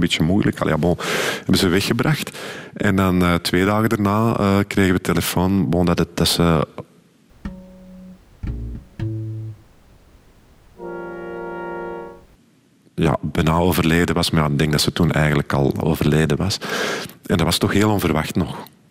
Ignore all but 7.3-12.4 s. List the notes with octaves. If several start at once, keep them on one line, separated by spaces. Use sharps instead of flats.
F#3
A#1 A2
F#3
A2
F3 G3 A#3 C#4 A#4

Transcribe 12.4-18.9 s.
ja, bijna overleden was. Maar ja, ik denk dat ze toen eigenlijk al overleden was. En dat was toch heel onverwacht nog.